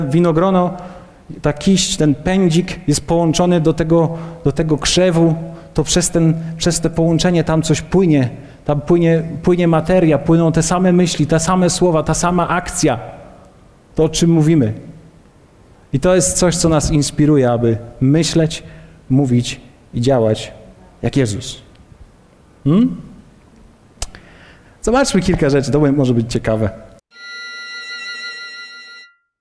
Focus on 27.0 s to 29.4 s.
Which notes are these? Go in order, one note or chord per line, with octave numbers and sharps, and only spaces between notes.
F6 B6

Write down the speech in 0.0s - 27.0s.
winogrono, ta kiść, ten pędzik jest połączony do tego, do tego krzewu, to przez, ten, przez te połączenie tam coś płynie, tam płynie, płynie materia, płyną te same myśli, te same słowa, ta sama akcja, to o czym mówimy. I to jest coś, co nas inspiruje, aby myśleć, mówić i działać jak Jezus. Hmm? Zobaczmy kilka rzeczy, to może być ciekawe.